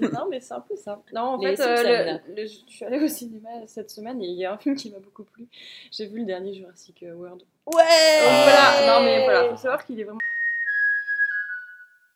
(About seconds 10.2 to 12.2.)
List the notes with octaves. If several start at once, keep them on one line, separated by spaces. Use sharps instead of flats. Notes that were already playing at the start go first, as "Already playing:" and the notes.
Already playing: A#6
G#6
F#6
F#6